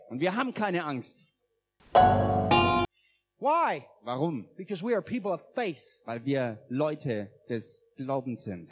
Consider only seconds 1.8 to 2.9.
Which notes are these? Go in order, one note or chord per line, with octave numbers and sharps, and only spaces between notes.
G1 A#2 F3 A3 C#5 F#5
F#1 B3 F4 G#5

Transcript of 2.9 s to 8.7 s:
Why? Warum? Because we are people of faith. Weil wir Leute des Glaubens sind.